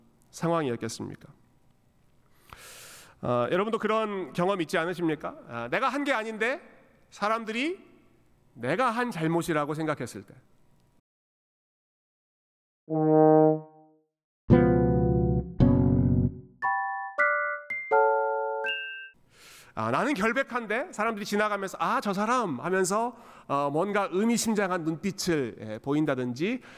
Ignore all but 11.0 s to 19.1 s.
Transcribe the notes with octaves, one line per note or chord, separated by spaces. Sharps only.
D#3
C#2 B2 F3 B3
F#1 B2 C#4
G5 B5 C#6 A6
D5 D6 F6 F#6 B6 C7
C7
A4 C#5 F#5 A5 F6
G6 E7 F7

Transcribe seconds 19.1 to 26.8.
아, 나는 결백한데 사람들이 지나가면서 아 저 사람 하면서 어, 뭔가 의미심장한 눈빛을 예, 보인다든지